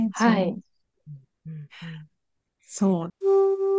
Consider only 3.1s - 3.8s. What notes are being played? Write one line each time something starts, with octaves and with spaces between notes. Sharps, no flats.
G4
G4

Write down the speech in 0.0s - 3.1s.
ねはいそう。